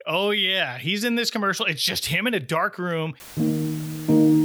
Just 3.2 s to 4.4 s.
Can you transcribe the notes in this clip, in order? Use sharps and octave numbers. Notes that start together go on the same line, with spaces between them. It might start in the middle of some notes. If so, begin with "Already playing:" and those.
D#3 A#3 D#4
D#3 A#3 D#4